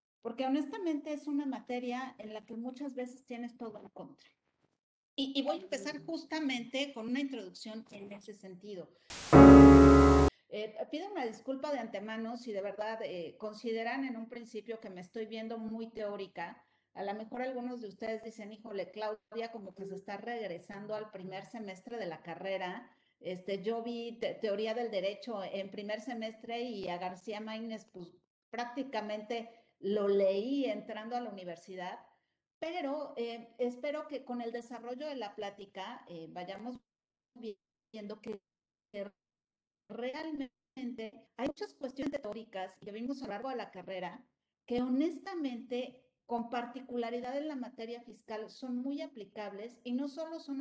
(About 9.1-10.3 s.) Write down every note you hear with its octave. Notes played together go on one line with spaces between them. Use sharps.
D2 C#3 F#3 C#4 G#4